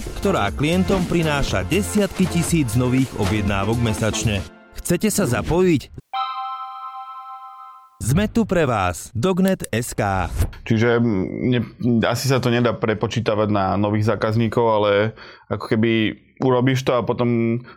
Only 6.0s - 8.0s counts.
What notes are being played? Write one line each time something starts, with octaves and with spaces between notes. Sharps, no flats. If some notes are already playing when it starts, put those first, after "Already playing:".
G5 C6 D#6 E6